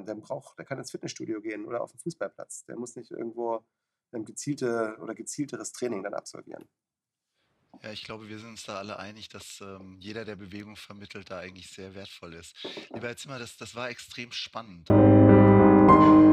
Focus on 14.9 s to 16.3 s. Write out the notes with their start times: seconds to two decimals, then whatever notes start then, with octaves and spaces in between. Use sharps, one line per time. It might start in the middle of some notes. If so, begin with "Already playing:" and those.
Already playing: G#1 G#2 G3
14.98 C4
15.29 G3
15.59 G#2
15.88 D#3 C6